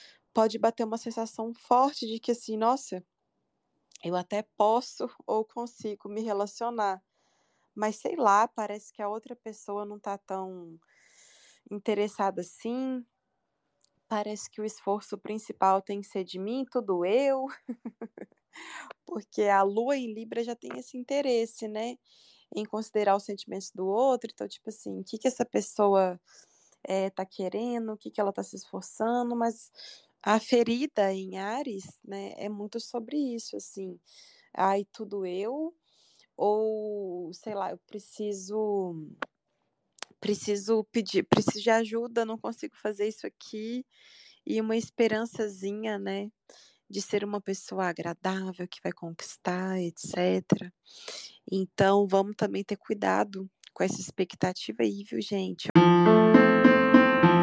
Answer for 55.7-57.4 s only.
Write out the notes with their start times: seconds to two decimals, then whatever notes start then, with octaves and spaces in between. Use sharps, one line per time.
55.75 F3
56.06 A3
56.34 C4
56.64 C4
56.94 C4
57.23 F3